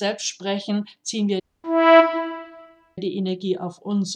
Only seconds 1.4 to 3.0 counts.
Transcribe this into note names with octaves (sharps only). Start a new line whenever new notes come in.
E4